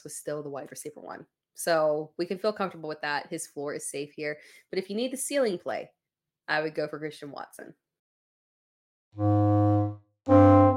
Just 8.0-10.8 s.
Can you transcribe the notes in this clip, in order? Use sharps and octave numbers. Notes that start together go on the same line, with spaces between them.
G#2
G2 C4